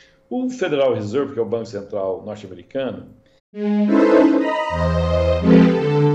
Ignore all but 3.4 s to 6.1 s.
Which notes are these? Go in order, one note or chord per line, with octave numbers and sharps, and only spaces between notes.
G#3
C#4 D#4 E4 A4 B4 C5
D#5 A#5 B5
E2 C5 D#5
F3 G#3 C4 G4 A4 B4
D3 A4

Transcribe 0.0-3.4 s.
O Federal Reserve, que é o Banco Central norte-americano,